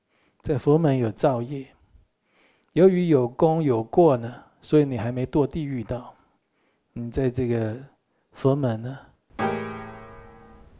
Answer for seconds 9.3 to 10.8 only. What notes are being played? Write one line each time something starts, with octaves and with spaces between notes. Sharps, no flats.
A2 E3 G#3 G4 A#4 G5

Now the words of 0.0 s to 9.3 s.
在佛门有造业，由于有功有过呢，所以你还没堕地狱道。你在这个佛门呢